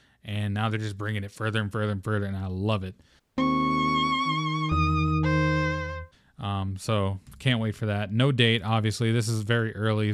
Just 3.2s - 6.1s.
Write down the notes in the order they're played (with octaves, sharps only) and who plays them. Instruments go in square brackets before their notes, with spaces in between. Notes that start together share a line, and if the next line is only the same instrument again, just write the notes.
[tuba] D#2 [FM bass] C4 [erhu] C#6
[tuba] D#3
[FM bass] E2 [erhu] D#6
[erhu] C5